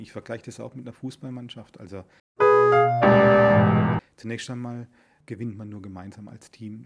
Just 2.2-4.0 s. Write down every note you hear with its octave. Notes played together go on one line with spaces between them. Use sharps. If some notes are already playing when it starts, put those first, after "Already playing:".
B2 G#4 B4
F5
D#1 C#2 G3 D5
G#2 B2 E3